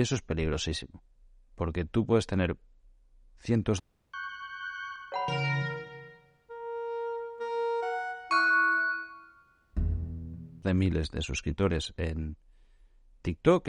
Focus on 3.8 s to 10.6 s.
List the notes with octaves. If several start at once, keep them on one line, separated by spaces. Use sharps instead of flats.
C#6 F#6 G6
C#5 F#5 B5
C#3 E3 A#4
A#4
A#4
F#5
E4 C#6 F6 F#6 D#7
E2 B2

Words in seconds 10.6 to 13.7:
de miles de suscriptores en TikTok,